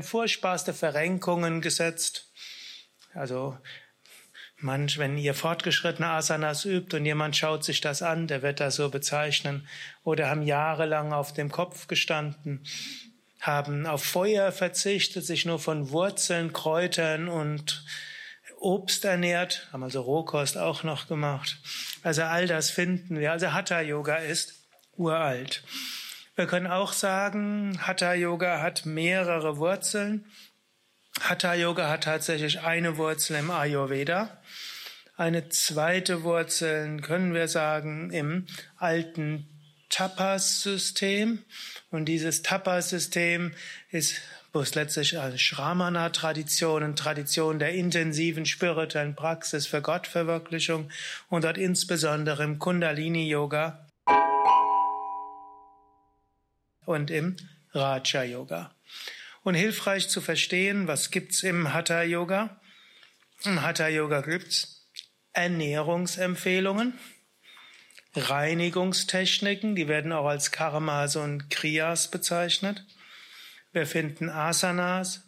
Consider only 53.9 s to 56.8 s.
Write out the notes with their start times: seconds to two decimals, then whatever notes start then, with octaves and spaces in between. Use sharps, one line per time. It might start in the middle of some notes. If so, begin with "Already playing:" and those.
54.07 D4 G#4 C#5 E5 G#5 B5
54.45 G5 A5 B5 C6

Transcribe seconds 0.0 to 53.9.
furchtbarste Verrenkungen gesetzt. Also, manch, wenn ihr fortgeschrittene Asanas übt und jemand schaut sich das an, der wird das so bezeichnen. Oder haben jahrelang auf dem Kopf gestanden, haben auf Feuer verzichtet, sich nur von Wurzeln, Kräutern und Obst ernährt, haben also Rohkost auch noch gemacht. Also all das finden wir. Also Hatha Yoga ist uralt. Wir können auch sagen, Hatha Yoga hat mehrere Wurzeln. Hatha Yoga hat tatsächlich eine Wurzel im Ayurveda. Eine zweite Wurzel können wir sagen im alten Tapas-System. Und dieses Tapas-System ist bloß letztlich als Shramana-Tradition, Tradition der intensiven spirituellen Praxis für Gottverwirklichung und dort insbesondere im Kundalini-Yoga